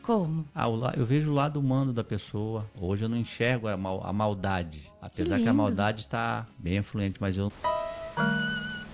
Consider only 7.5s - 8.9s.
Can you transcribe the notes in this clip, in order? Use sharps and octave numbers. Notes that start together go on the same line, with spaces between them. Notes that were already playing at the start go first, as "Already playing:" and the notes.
D#5 E5 B5
D#3 G3 A3 F#6